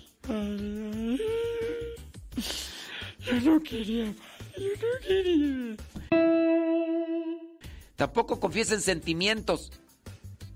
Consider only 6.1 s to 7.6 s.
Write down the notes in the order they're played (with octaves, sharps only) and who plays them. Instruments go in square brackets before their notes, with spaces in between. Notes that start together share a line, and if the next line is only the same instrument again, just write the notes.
[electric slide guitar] E4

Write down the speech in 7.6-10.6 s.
Tampoco confiesen sentimientos.